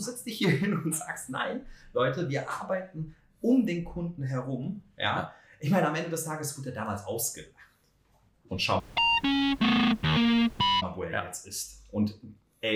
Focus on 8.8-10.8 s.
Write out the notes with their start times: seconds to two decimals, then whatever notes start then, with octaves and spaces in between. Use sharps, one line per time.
8.98 A#5
9.24 C#4
9.61 A3 B3
10.04 D#2
10.17 A#3
10.60 G2 B5